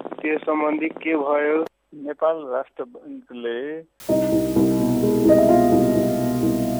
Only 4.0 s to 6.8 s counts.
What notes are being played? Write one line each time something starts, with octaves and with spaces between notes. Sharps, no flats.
C2 D#4 D#5
C2
C2
B2
G#3
C2 D#5
E5
B2 F4 F5
C2
C2
B2
C2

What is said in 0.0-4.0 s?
त्यस सम्बन्धी के भयो? नेपाल राष्ट्र ब्याङ्कले